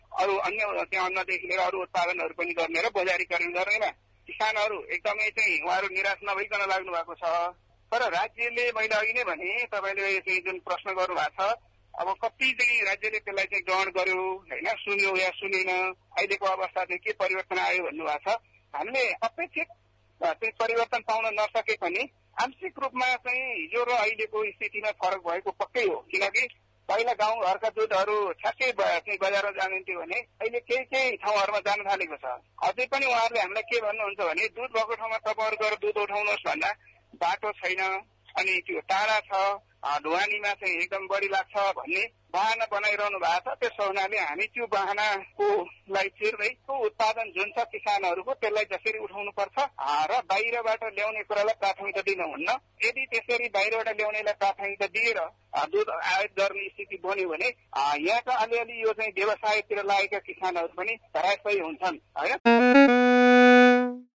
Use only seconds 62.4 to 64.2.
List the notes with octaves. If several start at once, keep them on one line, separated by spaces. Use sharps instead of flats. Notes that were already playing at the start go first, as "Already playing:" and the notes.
A#3
B3
C#4
B3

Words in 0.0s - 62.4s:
अरू अन्य त्यहाँ अन्नदेखि लिएर अरू उत्पादनहरू पनि गर्ने र बजारीकरण गर्नेमा किसानहरू एकदमै चाहिँ उहाँहरू निराश नभइकन लाग्नु भएको छ। तर राज्यले मैले अघि नै भने तपाईँले चाहिँ जुन प्रश्न गर्नु भएको छ अब कति चाहिँ राज्यले त्यसलाई चाहिँ ग्रहण गर्यो होइन सुन्यो या सुनेन अहिलेको अवस्था चाहिँ के परिवर्तन आयो भन्नुभएको छ हामीले अपेक्षित चाहिँ परिवर्तन पाउन नसके पनि आंशिक रूपमा चाहिँ हिजो र अहिलेको स्थितिमा फरक भएको पक्कै हो। किनकि पहिला गाउँ घरका दुधहरू छ्याक्कै चाहिँ बजारमा जानुहुन्थ्यो भने अहिले केही केही ठाउँहरूमा जान थालेको छ। अझै पनि उहाँहरूले हामीलाई के भन्नुहुन्छ भने दुध भएको ठाउँमा तपाईँहरू गएर दुध उठाउनुहोस् भन्दा बाटो छैन अनि त्यो टाढा छ ढुवानीमा चाहिँ एकदम बढी लाग्छ भन्ने बाहना बनाइरहनु भएको छ। त्यसो हुनाले हामी त्यो बाहनाको लाई चिर्दै उत्पादन जुन छ किसानहरूको त्यसलाई जसरी उठाउनु पर्छ र बाहिरबाट ल्याउने कुरालाई प्राथमिकता दिनुहुन्न। यदि त्यसरी बाहिरबाट ल्याउनेलाई प्राथमिकता दिएर दुध आयात गर्ने स्थिति बन्यो भने यहाँका अलिअलि यो चाहिँ व्यवसायतिर लागेका किसानहरू पनि धराशयी हुन्छन् होइन?